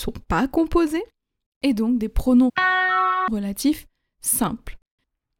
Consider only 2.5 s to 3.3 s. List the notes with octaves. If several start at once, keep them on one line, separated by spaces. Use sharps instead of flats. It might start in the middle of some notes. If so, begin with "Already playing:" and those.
F#4 F#6
E6